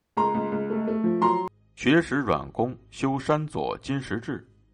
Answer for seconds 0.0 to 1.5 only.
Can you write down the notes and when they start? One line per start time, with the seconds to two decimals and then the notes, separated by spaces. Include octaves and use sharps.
0.17 C#2 A#5 C6
0.34 C#2
0.52 C#2
0.70 A3
0.87 A3
1.04 F3
1.21 F#3 A#5 C6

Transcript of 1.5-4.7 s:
学识阮公修山左金石志，